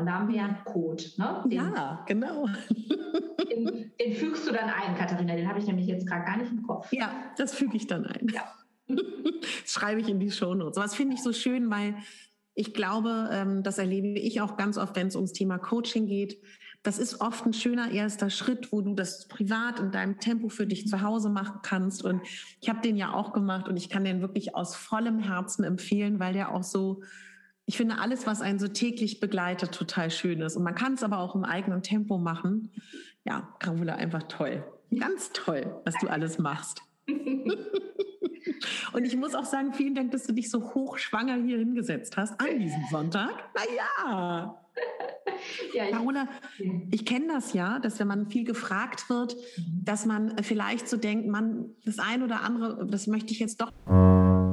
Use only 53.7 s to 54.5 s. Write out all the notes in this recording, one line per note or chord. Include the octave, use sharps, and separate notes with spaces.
F#2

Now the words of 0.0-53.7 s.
Und da haben wir ja einen Code. Ne? Den, ja, genau. Den, den, fügst du dann ein, Katharina. Den habe ich nämlich jetzt gerade gar nicht im Kopf. Ja, das füge ich dann ein. Ja. Das schreibe ich in die Shownotes. Was finde ich so schön, weil ich glaube, ähm, das erlebe ich auch ganz oft, wenn es ums Thema Coaching geht, das ist oft ein schöner erster Schritt, wo du das privat in deinem Tempo für dich zu Hause machen kannst. Und ich habe den ja auch gemacht und ich kann den wirklich aus vollem Herzen empfehlen, weil der auch so, ich finde alles, was einen so täglich begleitet, total schön ist. Und man kann es aber auch im eigenen Tempo machen. Ja, Carola, einfach toll. Ganz toll, was du alles machst. Und ich muss auch sagen, vielen Dank, dass du dich so hochschwanger hier hingesetzt hast an diesem Sonntag. Naja. Ja, ich, Carola, ich kenne das ja, dass wenn man viel gefragt wird, dass man vielleicht so denkt, man, das eine oder andere, das möchte ich jetzt doch